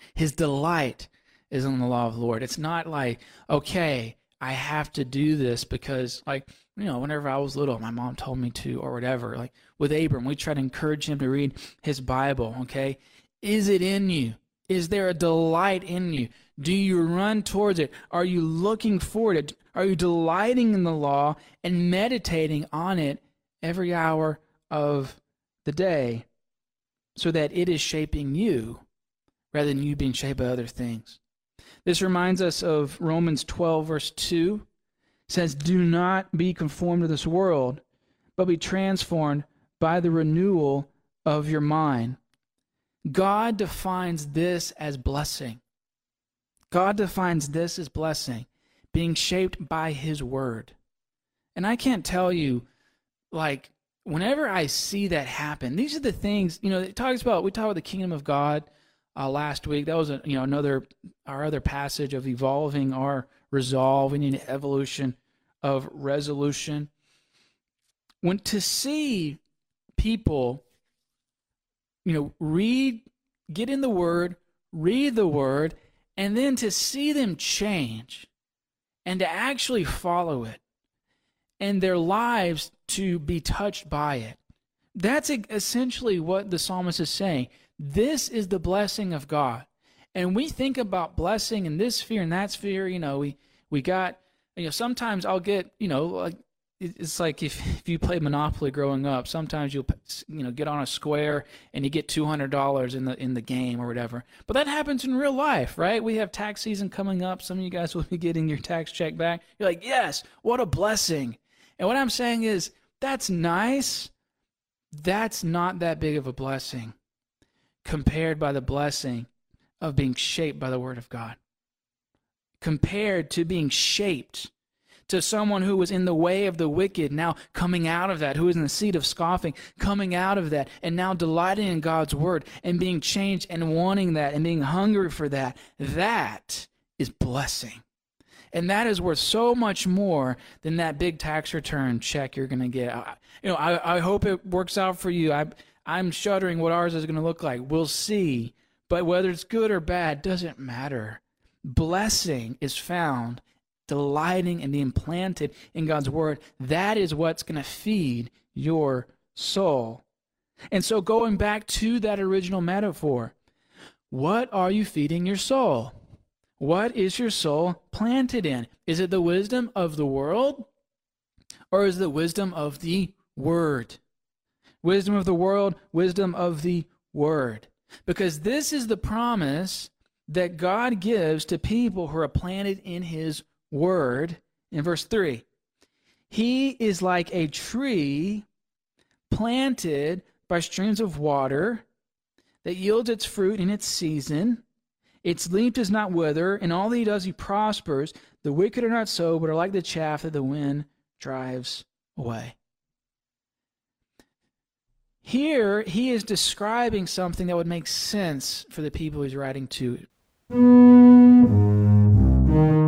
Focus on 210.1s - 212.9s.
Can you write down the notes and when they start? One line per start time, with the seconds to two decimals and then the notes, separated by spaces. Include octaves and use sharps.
210.53 B3
211.48 G#2
212.15 C2
212.49 D#3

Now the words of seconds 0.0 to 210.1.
His delight is in the law of the Lord. It's not like, okay, I have to do this because, like, you know, whenever I was little, my mom told me to, or whatever. Like with Abram, we try to encourage him to read his Bible, okay? Is it in you? Is there a delight in you? Do you run towards it? Are you looking forward it? Are you delighting in the law and meditating on it every hour of the day so that it is shaping you rather than you being shaped by other things. This reminds us of Romans 12, verse 2. Says, Do not be conformed to this world, but be transformed by the renewal of your mind. God defines this as blessing. God defines this as blessing, being shaped by His Word. And I can't tell you like whenever I see that happen, these are the things you know. It talks about we talked about the kingdom of God uh, last week. That was a, you know another our other passage of evolving our resolve. We need an evolution of resolution. When to see people, you know, read, get in the Word, read the Word, and then to see them change, and to actually follow it and their lives to be touched by it That's essentially what the psalmist is saying. This is the blessing of God. And we think about blessing in this sphere and that sphere. You know, we, we got, you know, sometimes I'll get, you know, like it's like if, if you play Monopoly growing up, sometimes you'll you know get on a square and you get two hundred dollars in the in the game or whatever. But that happens in real life, right? We have tax season coming up. Some of you guys will be getting your tax check back. You're like, yes, what a blessing. And what I'm saying is, that's nice. That's not that big of a blessing compared by the blessing of being shaped by the Word of God. Compared to being shaped to someone who was in the way of the wicked, now coming out of that, who was in the seat of scoffing, coming out of that, and now delighting in God's word and being changed and wanting that and being hungry for that. That is blessing. And that is worth so much more than that big tax return check you're going to get. I, you know, I, I hope it works out for you. I, I'm shuddering what ours is going to look like. We'll see. But whether it's good or bad doesn't matter. Blessing is found delighting and being planted in God's word, that is what's going to feed your soul. And so, going back to that original metaphor, what are you feeding your soul? What is your soul planted in? Is it the wisdom of the world or is it the wisdom of the word? Wisdom of the world, wisdom of the word. Because this is the promise that God gives to people who are planted in his word in verse 3. He is like a tree planted by streams of water that yields its fruit in its season. Its leaf does not wither, and all that he does he prospers. The wicked are not so, but are like the chaff that the wind drives away. Here, he is describing something that would make sense for the people he's writing to